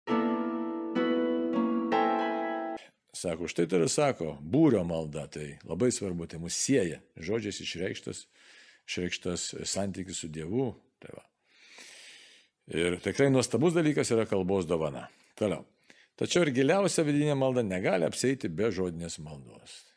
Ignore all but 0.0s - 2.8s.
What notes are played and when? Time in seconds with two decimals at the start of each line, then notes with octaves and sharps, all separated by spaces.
0.07 A#3 B3 D4 E4 A4 A#4
0.95 B3 E4 F#4 B4
1.53 A#3 C#4
1.92 A4 A#4 C5 E5 G5 G#5
2.19 G#5 B5